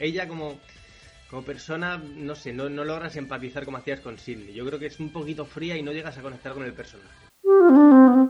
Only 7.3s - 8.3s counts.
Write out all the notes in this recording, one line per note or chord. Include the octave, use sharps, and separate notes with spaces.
G4
F4
C4
D4
C4
B3
C4